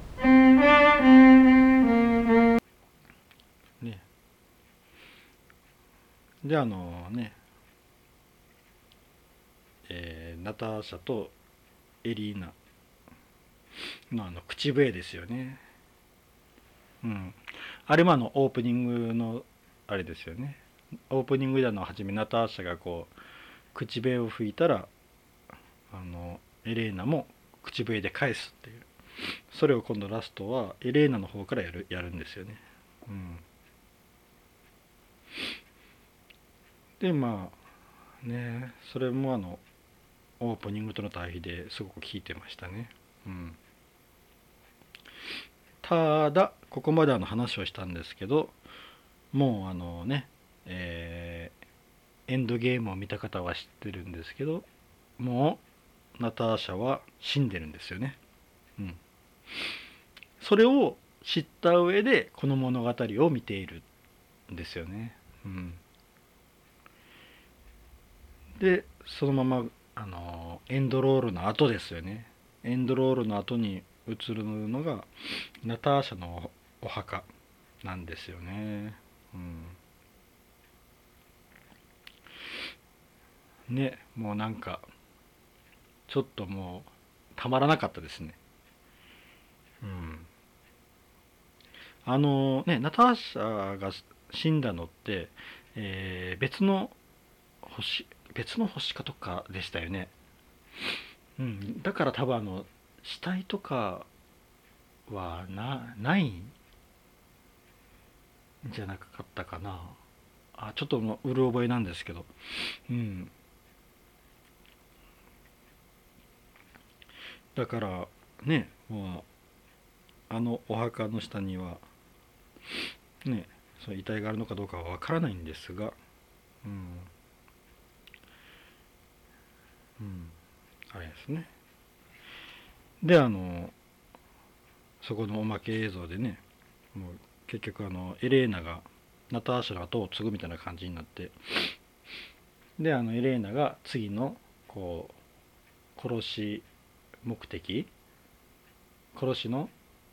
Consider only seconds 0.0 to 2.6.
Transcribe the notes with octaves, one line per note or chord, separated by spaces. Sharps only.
C4
D4
C4
C4
A#3
A#3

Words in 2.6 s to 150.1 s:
ね。であのね。えー、ナターシャとエリーナ。のあの口笛ですよね。うん。あれもあのオープニングのあれですよね。オープニングでの初めナターシャがこう口笛を吹いたらあのエレーナも口笛で返すっていう。それを今度ラストはエレーナの方からやるやるんですよね。うん、でまあねそれもあのオープニングとの対比ですごく効いてましたね。うんただ、ここまであの話をしたんですけど、もうあのね、えー、エンドゲームを見た方は知ってるんですけど、もう、ナターシャは死んでるんですよね。うん。それを知った上で、この物語を見ているんですよね。うん。で、そのまま、あの、エンドロールの後ですよね。エンドロールの後に映るのがナターシャのお墓なんですよね。うん、ねもうなんかちょっともうたまらなかったですね。うん、あのねナターシャが死んだのって、えー、別の星別の星かとかでしたよね。うん、だから多分あの死体とかはな、ないんじゃなかったかな。あ、ちょっとうる覚えなんですけど。うん。だから、ね、まあ、あのお墓の下には、ね、その遺体があるのかどうかはわからないんですが、うん。うん。あれですね。であのそこのおまけ映像でねもう結局あのエレーナがナターシャの後を継ぐみたいな感じになってであのエレーナが次のこう殺し目的殺しの